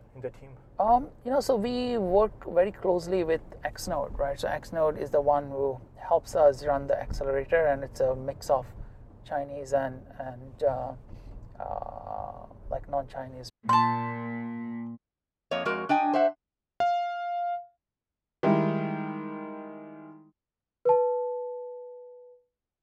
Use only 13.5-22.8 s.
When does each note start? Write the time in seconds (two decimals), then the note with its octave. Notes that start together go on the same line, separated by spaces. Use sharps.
13.69 A#2 A5 C6 G6
15.51 F2 A#3 C#5 D#5
15.65 F2 G#3 F#4 A#4
15.89 D4 D#5 G5 G#5
16.13 C5 E5 F#5
16.80 F5
18.43 D#3 G3 G#3 D#4 E4
20.85 B4 A5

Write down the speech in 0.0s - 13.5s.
in the team? Um, you know, so we work very closely with Xnode, right? So Xnode is the one who helps us run the accelerator, and it's a mix of Chinese and and uh, uh, like non-Chinese